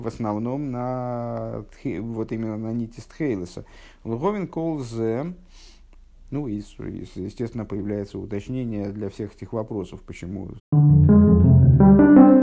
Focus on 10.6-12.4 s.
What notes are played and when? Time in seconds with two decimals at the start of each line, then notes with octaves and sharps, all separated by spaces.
10.72 D3
10.90 F2
11.09 G#3
11.27 F2
11.44 C3
11.63 D2
11.80 G3
11.99 D4
12.16 C4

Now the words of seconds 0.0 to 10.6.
в основном на, вот именно на нити Стхейлеса. Лговин колзе, ну, и, естественно, появляется уточнение для всех этих вопросов, почему,